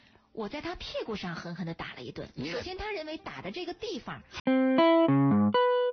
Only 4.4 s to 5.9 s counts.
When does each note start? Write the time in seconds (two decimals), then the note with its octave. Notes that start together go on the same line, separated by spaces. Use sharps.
4.47 C4
4.78 E4
5.08 C#3
5.31 G#2
5.54 B4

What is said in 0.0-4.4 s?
我在他屁股上狠狠的打了一顿。首先，他认为打的这个地方